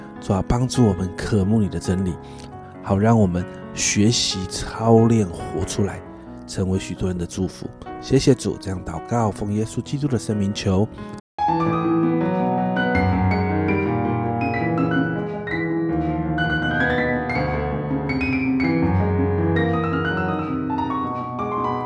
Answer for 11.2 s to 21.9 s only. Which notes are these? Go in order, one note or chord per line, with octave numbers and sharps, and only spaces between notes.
G#5
E3 A5
D6
A2
D#6
E3
B3
F#3
B2
F#3
B3 F#6
F#2 C7
F#2
G#3 C#7
D#3
G3 D7
A#2
A#2
A#2
C#3 D#7
B6
E3
C#3 E6
F#6
C#3
G#3
G#3
A#6
E3 B6
E3
D#2
F3
D#2
F#6
D#2
F#6
B2 F#6
G6
B3 G#6
A6
B2 B6
B2
C7
D2 C#7
A3
D2
C#3
C3 C#7
D#7
C3 D7
C3
C#7
E3 C7
F#2
G#3
C#3
E3
A#3 A#6
A#3 D#6
E6
C#3 F6
F#6
F#3
E6
D#3 D#6
E6
C3
C3 A5
A#5
C3
C#6
B2
B2
G#3 D6
C6
B2
B5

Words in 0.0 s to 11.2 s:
主啊，帮助我们渴慕你的真理，好让我们。学习操练活出来，成为许多人的祝福。谢谢主，这样祷告，奉耶稣基督的圣名求，